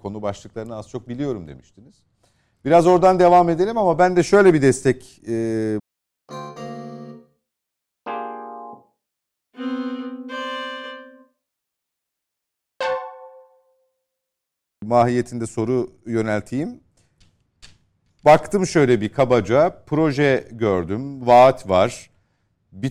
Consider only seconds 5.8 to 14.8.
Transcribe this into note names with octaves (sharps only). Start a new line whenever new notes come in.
D2 F4 G5
D2 A#3 F5 A#5
A#3 D4 F4 G4 G#4
B3 C4
C5 D5
C5 F#5 A5 C#6